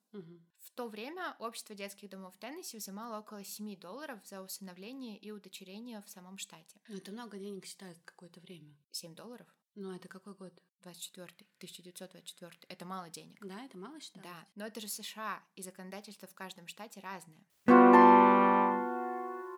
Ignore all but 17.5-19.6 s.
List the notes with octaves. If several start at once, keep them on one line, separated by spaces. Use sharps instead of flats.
G3 B3 F4 F#4 C5
A5 B5 C6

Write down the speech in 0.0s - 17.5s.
Угу. В то время общество детских домов в Теннесси взимало около 7 долларов за усыновление и удочерение в самом штате. Ну, это много денег считают какое-то время. 7 долларов? Ну, это какой год? 24 1924 Это мало денег. Да, это мало считаю. Да, но это же США, и законодательство в каждом штате разное.